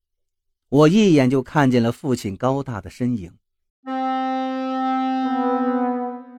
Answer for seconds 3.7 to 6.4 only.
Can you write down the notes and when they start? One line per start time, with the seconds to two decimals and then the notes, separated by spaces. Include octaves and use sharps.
3.85 C4
5.24 B3